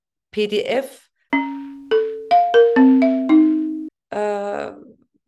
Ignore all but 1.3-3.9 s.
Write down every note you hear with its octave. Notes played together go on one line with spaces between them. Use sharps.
C#4
A4
F5
A#4
C4
E5
D#4